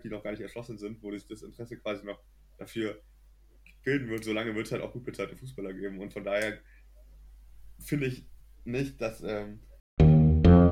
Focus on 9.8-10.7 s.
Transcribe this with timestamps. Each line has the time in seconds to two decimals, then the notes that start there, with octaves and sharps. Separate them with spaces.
10.00 D#2
10.44 F2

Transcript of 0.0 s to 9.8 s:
die noch gar nicht erschlossen sind, wo sich das Interesse quasi noch dafür bilden wird, solange wird es halt auch gut bezahlte Fußballer geben. Und von daher finde ich nicht, dass, ähm,